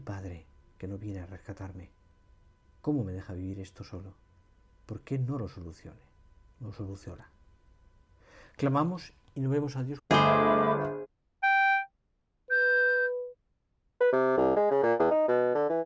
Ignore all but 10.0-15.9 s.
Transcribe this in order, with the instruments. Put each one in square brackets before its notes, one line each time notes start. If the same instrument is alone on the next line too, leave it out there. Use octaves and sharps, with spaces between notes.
[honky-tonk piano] G1 [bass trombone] A3 [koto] G#4 C5 [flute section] D#5 B5 D6
[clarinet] G5
[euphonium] B4 [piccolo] G6
[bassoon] B4
C3
C2
G#3
C#3
A#2
E2
D#4
B2
D3
E3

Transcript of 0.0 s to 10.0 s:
Padre que no viene a rescatarme? ¿Cómo me deja vivir esto solo? ¿Por qué no lo solucione? No soluciona. Clamamos y no vemos a Dios